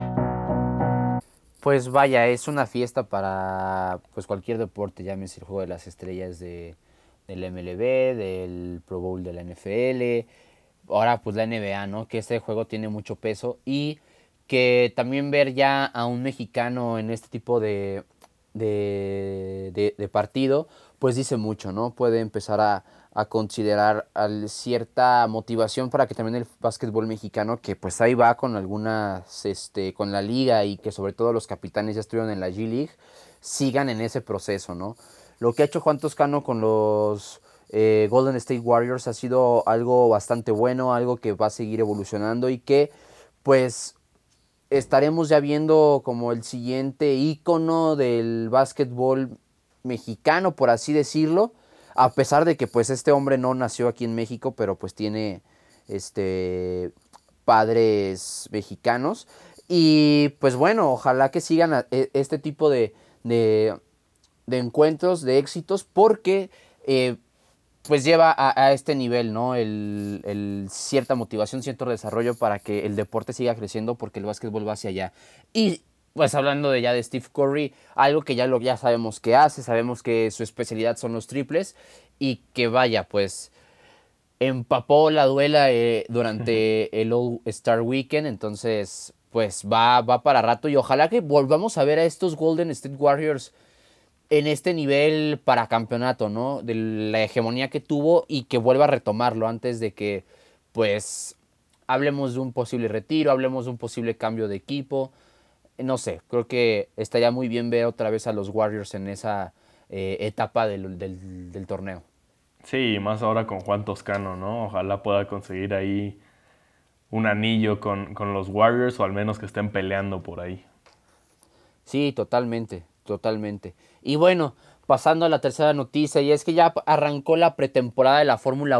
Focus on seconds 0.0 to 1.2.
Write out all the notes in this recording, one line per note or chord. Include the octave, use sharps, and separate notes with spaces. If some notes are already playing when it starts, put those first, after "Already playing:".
Already playing: B1 B2 F#3 B3
B1 B2 F#3 B3
B1 B2 F#3 B3
B1 B2 F#3 B3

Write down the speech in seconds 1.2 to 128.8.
pues vaya, es una fiesta para pues cualquier deporte, llámese el juego de las estrellas de, del MLB, del Pro Bowl de la NFL, ahora pues la NBA, ¿no? Que este juego tiene mucho peso y que también ver ya a un mexicano en este tipo de, de, partido, pues dice mucho, ¿no? Puede empezar a, considerar cierta motivación para que también el básquetbol mexicano, que pues ahí va con algunas, este, con la liga y que sobre todo los capitanes ya estuvieron en la G League, sigan en ese proceso, ¿no? Lo que ha hecho Juan Toscano con los eh, Golden State Warriors ha sido algo bastante bueno, algo que va a seguir evolucionando y que pues estaremos ya viendo como el siguiente ícono del básquetbol mexicano, por así decirlo, a pesar de que pues este hombre no nació aquí en México, pero pues tiene este padres mexicanos. Y pues bueno, ojalá que sigan e, este tipo de, de, encuentros, de éxitos, porque eh, pues lleva a, este nivel, ¿no? El, cierta motivación, cierto desarrollo para que el deporte siga creciendo porque el básquetbol va hacia allá. Y pues hablando de ya de Steve Curry, algo que ya lo ya sabemos que hace, sabemos que su especialidad son los triples y que vaya, pues empapó la duela eh, durante el All Star Weekend, entonces pues va, va para rato y ojalá que volvamos a ver a estos Golden State Warriors en este nivel para campeonato, ¿no? De la hegemonía que tuvo y que vuelva a retomarlo antes de que, pues, hablemos de un posible retiro, hablemos de un posible cambio de equipo. No sé, creo que estaría muy bien ver otra vez a los Warriors en esa eh, etapa del, del, torneo. Sí, más ahora con Juan Toscano, ¿no? Ojalá pueda conseguir ahí un anillo con, con los Warriors o al menos que estén peleando por ahí. Sí, totalmente, totalmente. Y bueno, pasando a la tercera noticia, y es que ya arrancó la pretemporada de la Fórmula